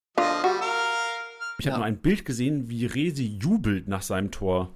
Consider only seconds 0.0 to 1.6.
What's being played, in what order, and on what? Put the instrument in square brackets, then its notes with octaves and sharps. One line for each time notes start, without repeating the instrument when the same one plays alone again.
[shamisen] D3 F4 [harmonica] F3 D#5
[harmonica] G3 [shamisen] F#4
[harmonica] A#4 F5 F6
F6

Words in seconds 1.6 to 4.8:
Ich ja. habe nur ein Bild gesehen, wie Resi jubelt nach seinem Tor.